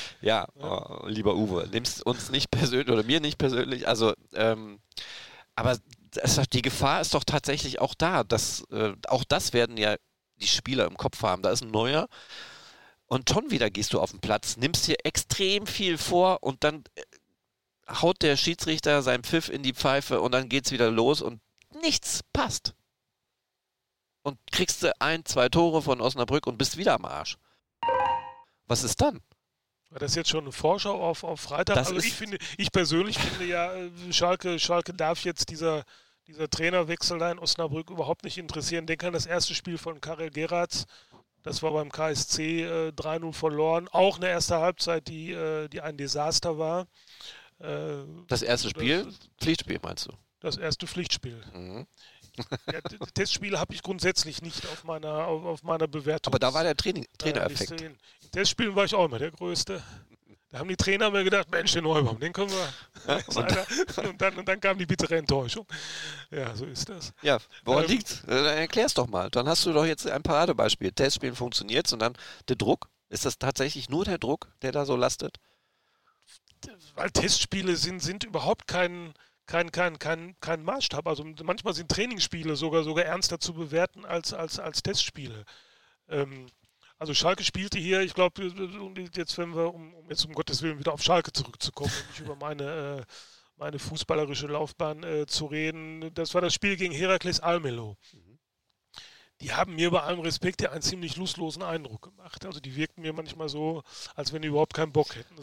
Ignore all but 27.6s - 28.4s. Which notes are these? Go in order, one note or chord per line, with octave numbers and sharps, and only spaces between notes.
A#5
C5
B5
G#5
A#5